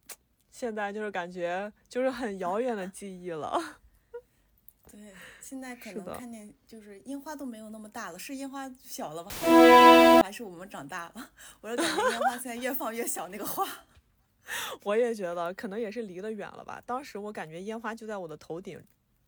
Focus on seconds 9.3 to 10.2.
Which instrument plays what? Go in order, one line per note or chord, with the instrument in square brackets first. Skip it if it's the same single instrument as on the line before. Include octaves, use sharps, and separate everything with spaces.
[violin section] B3 E4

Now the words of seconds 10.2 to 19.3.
还是我们长大了？我就感觉烟花现在越放越小，那个花。我也觉得可能也是离得远了吧。当时我感觉烟花就在我的头顶，